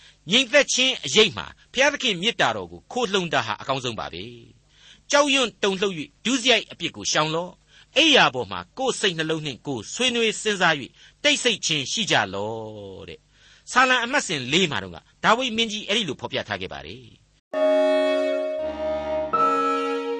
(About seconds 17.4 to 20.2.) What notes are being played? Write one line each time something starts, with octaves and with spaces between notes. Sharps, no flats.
C#4 F#4 D#5
D2 D#4
C#4 A#4 E6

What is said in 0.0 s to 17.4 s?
ငြိမ်သက်ခြင်းအရေးမှာဘုရားသခင်မေတ္တာတော်ကိုခိုးလှုံတာဟာအကောင်းဆုံးပါပဲကြောက်ရွံ့တုန်လှုပ်၍ဒုစရိုက်အပြစ်ကိုရှောင်လော့အိယာပေါ်မှာကိုယ်စိတ်နှလုံးနှင့်ကိုယ်ဆွေးနွေးစဉ်းစား၍တိတ်ဆိတ်ခြင်းရှိကြလော့တဲ့ဆာလံအမတ်စဉ်၄မှာတော့ကဒါဝိမင်းကြီးအဲ့ဒီလိုဖော်ပြထားခဲ့ပါတယ်